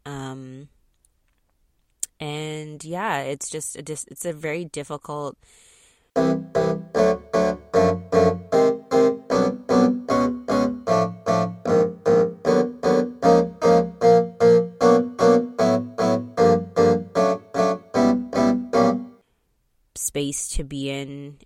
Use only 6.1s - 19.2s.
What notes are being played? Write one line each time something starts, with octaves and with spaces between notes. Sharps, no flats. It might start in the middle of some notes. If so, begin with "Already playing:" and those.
C2 C3 E3
C2 C3 E3
D2 D3 F#3 A3
D2 D3 F#3 A3
F#2 D3 F3 A3
F#2 D3 F3 A3
C3 D#3 G#3 C4
C3 D#3 G#3 C4
C2 B2 F#3 B3 D4
C2 B2 F#3 B3 D4
C#2 B2 G#3 C#4 F#4
C#2 B2 G#3 C#4 F#4
A2 F3 A3 D4
A2 F3 A3 D4
A#1 G#2 D#3
A#1 G#2 D#3
D#2 D3 F#3 B3
D#2 D3 F#3 B3
C#2 C#3 F3 A#3 D#4
C#2 C#3 F3 A#3 D#4
A#2 F3 A#3
A#2 F3 A#3
B2 F#3 A#3 D4 F#4
B2 F#3 A#3 D4 F#4
A2 F#3 B3 E4
A2 F#3 B3 E4
G2 D3 F3 A#3
G2 D3 F3 A#3
C#3 F#3 A3 D4
C#3 F#3 A3 D4
C#2 B2 G3 B3 E4
C#2 B2 G3 B3 E4
B1 A#2 G3 A#3 C#4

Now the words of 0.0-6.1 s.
Um, and yeah, it's just a dis- it's a very difficult